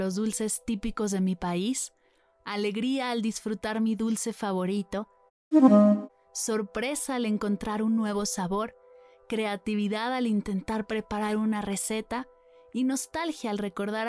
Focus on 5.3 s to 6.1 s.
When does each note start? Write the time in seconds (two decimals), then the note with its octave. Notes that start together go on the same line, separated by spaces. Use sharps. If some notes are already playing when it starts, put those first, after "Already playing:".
5.52 D#4
5.61 C4
5.69 G#3